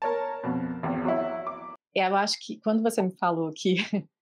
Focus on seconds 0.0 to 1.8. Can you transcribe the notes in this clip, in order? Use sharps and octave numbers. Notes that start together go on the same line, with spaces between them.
A#4 C#5 A5
F2 B2
G#1 E2
F#3 E4
D6